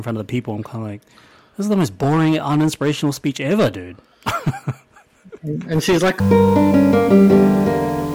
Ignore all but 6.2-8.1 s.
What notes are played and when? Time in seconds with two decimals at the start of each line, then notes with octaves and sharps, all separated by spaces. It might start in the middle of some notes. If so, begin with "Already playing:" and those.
Already playing: G2 D3
6.31 A#4
6.56 D4
6.74 C#4
6.93 A#3
7.10 G3
7.29 E2 D3 G3
7.66 A#3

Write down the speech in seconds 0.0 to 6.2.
in front of the people i'm kind of like this is the most boring uninspirational speech ever dude And she's like